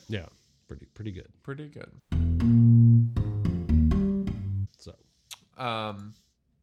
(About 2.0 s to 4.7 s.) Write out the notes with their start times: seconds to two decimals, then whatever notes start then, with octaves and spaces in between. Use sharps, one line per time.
2.12 E1
2.40 A#2
3.16 G#2
3.45 F2
3.69 D#2
3.91 G3
4.27 G2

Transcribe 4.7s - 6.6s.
So Um,